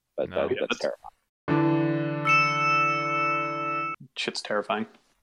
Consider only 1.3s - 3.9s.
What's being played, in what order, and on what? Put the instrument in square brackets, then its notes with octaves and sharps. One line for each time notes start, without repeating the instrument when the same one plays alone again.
[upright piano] D3 E3 D4
[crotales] E6 C#7 E7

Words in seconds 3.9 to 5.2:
Shit's terrifying.